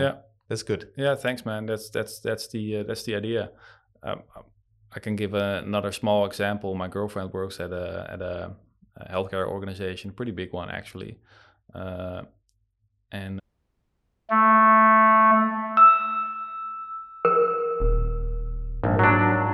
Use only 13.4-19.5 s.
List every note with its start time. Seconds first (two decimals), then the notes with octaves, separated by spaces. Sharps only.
14.30 A3
15.77 E6
17.25 A#4
17.80 D#1
18.84 A#1 G#2
18.99 F#3 D4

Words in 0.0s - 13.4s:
yeah. that's good. Yeah, thanks, man. That's that's that's the uh, that's the idea. Um, I can give another small example. My girlfriend works at a at a, a healthcare organization, pretty big one actually, uh, and